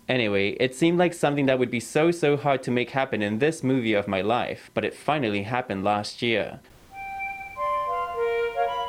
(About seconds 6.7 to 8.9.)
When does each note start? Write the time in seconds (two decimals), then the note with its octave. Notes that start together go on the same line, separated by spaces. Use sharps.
6.92 G5
7.56 D5 C6
7.86 B4 F5 C6
8.14 A#4
8.55 A#4 C#5 F5
8.67 B5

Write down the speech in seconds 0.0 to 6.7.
Anyway, it seemed like something that would be so, so hard to make happen in this movie of my life, but it finally happened last year.